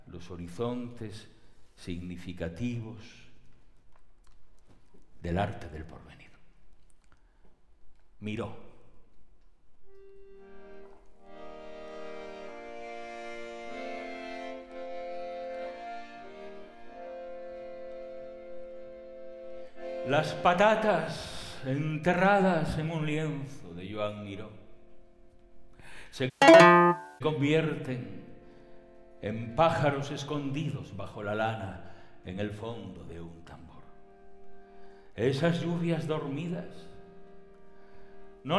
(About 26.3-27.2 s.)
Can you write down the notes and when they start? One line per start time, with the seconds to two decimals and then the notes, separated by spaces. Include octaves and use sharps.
26.42 C#4
26.48 E4
26.54 F#3
26.60 F3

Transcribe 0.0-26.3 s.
los horizontes significativos del arte del porvenir. Miró. Las patatas enterradas en un lienzo de Joan Miró se